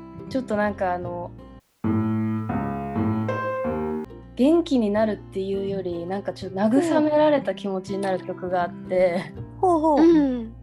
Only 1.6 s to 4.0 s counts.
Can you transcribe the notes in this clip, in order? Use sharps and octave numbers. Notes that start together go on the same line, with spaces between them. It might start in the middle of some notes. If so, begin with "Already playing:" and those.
A2
C#2
A2
C5
D#2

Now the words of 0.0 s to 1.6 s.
ちょっとなんかあの